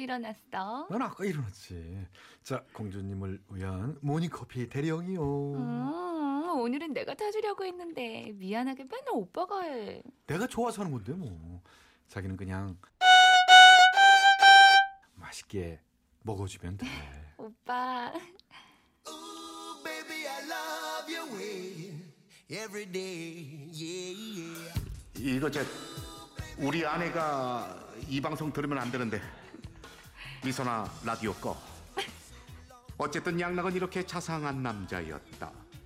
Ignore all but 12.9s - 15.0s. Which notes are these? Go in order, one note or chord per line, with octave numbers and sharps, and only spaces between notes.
F#5
F#5
G5
G5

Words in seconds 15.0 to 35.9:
맛있게 먹어주면 돼. 오빠, Ooh, baby, I love your way every day. Yeah, yeah. 이거 저 우리 아내가 이 방송 들으면 안 되는데. 미소나 라디오 꺼. 어쨌든 양락은 이렇게 자상한 남자였다.